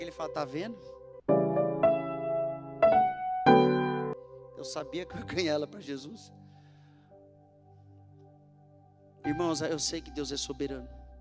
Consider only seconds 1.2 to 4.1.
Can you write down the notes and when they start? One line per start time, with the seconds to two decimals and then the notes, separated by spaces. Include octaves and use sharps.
1.28 C#3 E3 G3 D5
1.56 D5
1.83 E5
2.82 E5
2.92 F#5
3.46 D3 F#3 B3 G5